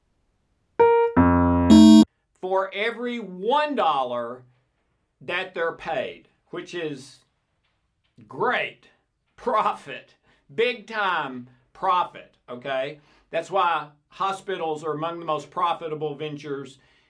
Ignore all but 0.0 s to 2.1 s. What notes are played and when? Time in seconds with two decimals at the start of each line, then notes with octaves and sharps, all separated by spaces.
0.79 A#4
1.17 F2
1.70 A3 D#4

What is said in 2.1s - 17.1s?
for every $1 that they're paid, which is great profit, big time profit, okay? That's why hospitals are among the most profitable ventures